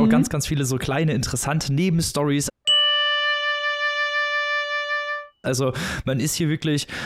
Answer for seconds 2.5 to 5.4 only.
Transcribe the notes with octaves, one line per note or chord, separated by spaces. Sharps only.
D5 F#7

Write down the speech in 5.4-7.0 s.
Also man ist hier wirklich